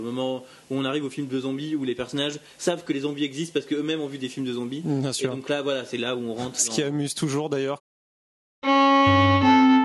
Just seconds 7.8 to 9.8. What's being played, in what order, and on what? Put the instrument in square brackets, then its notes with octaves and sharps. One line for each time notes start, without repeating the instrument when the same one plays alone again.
[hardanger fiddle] C#4
[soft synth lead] G2
[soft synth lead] C4 [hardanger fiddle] A4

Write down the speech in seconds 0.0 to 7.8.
moment où on arrive aux films de zombies où les personnages savent que les zombies existent parce qu'eux-mêmes ont vu des films de zombies. Bien Et sûr. donc là, voilà, c'est là où on rentre. Ce dans- qui amuse toujours d'ailleurs